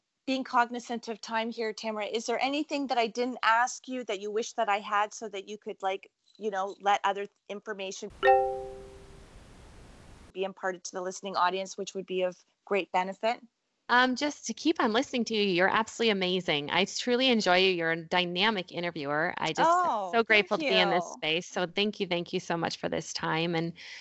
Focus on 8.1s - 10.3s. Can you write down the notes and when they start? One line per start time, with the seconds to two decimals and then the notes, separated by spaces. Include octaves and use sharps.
8.23 G4 C5 G5